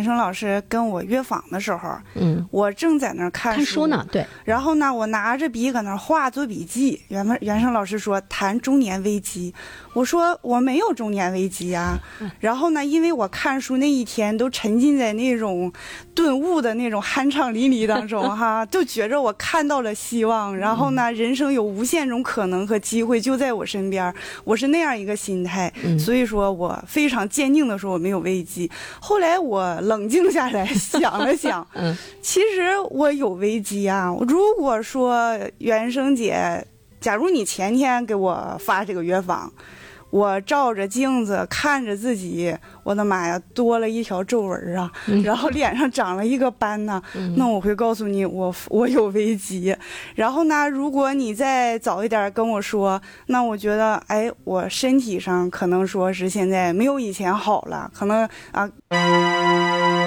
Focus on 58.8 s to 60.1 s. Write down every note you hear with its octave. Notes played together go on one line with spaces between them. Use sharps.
F3 B5